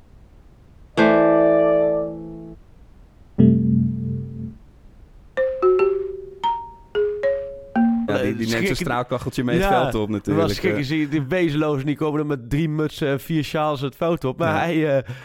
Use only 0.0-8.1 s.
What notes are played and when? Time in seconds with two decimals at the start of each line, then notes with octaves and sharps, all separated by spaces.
0.97 E3 A3 A4 C5 D5
3.38 F#2 C3 G3 A3
5.37 C5
5.62 F#4
5.79 G4
6.44 A#5
6.95 G#4
7.23 C#5
7.76 A#3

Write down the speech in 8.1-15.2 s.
ja, die, die neemt zijn schrikken- straalkacheltje mee het Ja, veld op natuurlijk. schrikken eh. je die wezenlozen, die komen er met drie mutsen en vier sjaals het veld op. Maar hij eh,